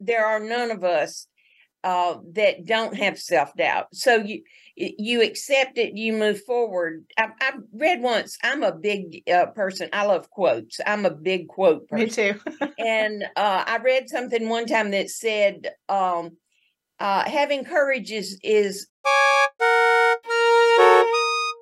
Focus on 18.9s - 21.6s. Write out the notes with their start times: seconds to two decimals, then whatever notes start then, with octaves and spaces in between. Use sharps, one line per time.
19.06 C#5 G#5 D6
19.61 A#4 F#5
20.30 A#4 A#5 F6
20.78 F#4 A4 C#5
21.13 D#6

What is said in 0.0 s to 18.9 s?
there are none of us uh, that don't have self doubt. So you you accept it, you move forward. I, I read once. I'm a big uh, person. I love quotes. I'm a big quote person. Me too. and uh, I read something one time that said, um, uh, "Having courage is is